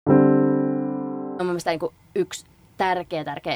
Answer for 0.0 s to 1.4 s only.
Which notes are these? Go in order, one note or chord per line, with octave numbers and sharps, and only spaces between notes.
D3 G3 C4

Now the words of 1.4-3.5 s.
on mun mielestä niin kuin yksi tärkeä, tärkeä